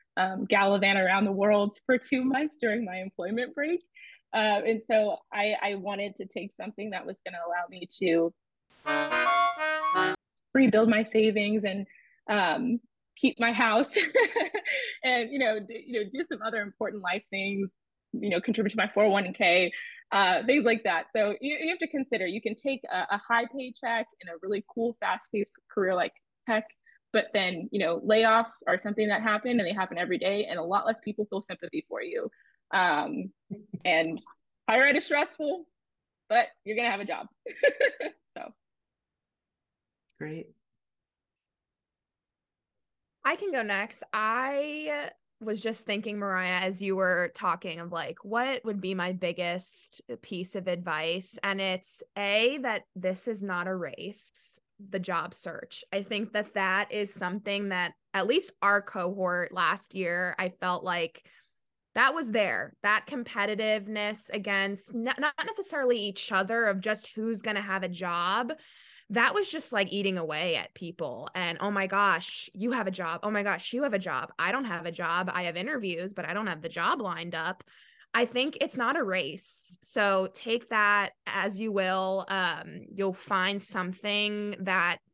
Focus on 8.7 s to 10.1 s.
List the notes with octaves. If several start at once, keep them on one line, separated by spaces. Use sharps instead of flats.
D3 D#4 D5
B3 D#4 F4
F5 C#6
D#4
C#6
D#3 F#3 F#4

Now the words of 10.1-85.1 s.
rebuild my savings and um, keep my house and you know you know do some other important life things you know contribute to my 401k uh, things like that. So you, you have to consider you can take a, a high paycheck in a really cool, fast paced career like tech, but then, you know, layoffs are something that happen and they happen every day, and a lot less people feel sympathy for you. Um, and higher ed is stressful, but you're going to have a job. so great. I can go next. I was just thinking, Mariah, as you were talking of like, what would be my biggest piece of advice? And it's A, that this is not a race, the job search. I think that that is something that at least our cohort last year, I felt like that was there that competitiveness against not necessarily each other of just who's going to have a job that was just like eating away at people. And oh my gosh, you have a job. Oh my gosh, you have a job. I don't have a job. I have interviews, but I don't have the job lined up. I think it's not a race. So take that as you will. Um, you'll find something that